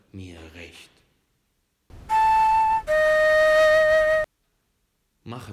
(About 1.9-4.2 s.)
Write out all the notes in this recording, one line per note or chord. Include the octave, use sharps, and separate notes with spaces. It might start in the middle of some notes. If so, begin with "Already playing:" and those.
A5
D#5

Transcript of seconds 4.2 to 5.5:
Mache